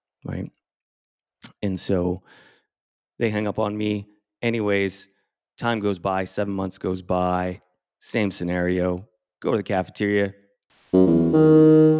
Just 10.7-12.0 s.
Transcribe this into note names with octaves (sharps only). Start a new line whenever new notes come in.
F#2
E2
D#3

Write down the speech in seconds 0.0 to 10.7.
right? And so they hang up on me. Anyways, time goes by, seven months goes by, same scenario. Go to the cafeteria,